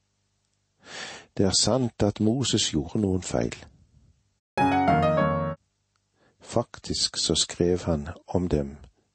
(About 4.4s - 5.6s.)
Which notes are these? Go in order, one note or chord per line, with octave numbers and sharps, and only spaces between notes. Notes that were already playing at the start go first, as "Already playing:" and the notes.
F#2 C#3 F#3 G#5
F#5
F2 D#3 A#3 F5
D#5
F2 D#3 A#3 C#5